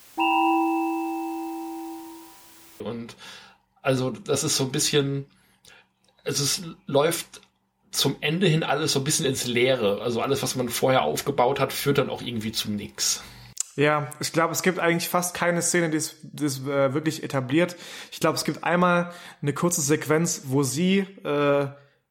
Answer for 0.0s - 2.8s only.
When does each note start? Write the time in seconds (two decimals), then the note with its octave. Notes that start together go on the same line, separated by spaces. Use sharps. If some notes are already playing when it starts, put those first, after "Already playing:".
0.17 E4 G5 A#5 B5 E7 F7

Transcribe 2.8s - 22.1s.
Und also das ist so ein bisschen, also es läuft zum Ende hin alles so ein bisschen ins Leere. Also alles, was man vorher aufgebaut hat, führt dann auch irgendwie zu nix. Ja, ich glaube, es gibt eigentlich fast keine Szene, die es, äh, wirklich etabliert. Ich glaube, es gibt einmal eine kurze Sequenz, wo sie äh,